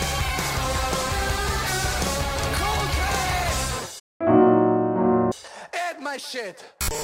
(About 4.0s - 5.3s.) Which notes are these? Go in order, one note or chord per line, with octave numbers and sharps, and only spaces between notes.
E4
A#2 F#3 D#4 F#4
A#2 F#3